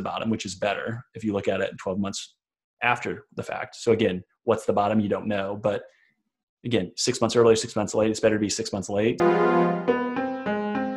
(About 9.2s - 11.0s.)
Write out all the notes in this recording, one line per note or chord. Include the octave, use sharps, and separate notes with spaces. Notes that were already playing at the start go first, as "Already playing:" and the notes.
Already playing: F3 G3 G#3 B3 F4
B3
C4
G#3
C4